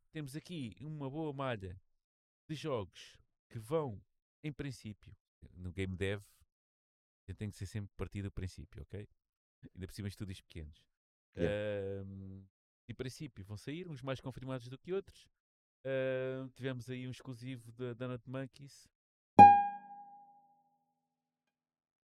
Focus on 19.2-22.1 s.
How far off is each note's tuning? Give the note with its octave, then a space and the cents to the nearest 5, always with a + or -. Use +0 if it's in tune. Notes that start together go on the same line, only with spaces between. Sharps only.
G#5 -40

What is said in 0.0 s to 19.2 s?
Temos aqui uma boa malha de jogos que vão, em princípio, no game dev, tem que ser sempre partido do princípio, ok? Ainda por cima estúdios pequenos. Yeah. Um, em princípio vão sair, uns mais confirmados do que outros. Uh, tivemos aí um exclusivo da Donut Monkeys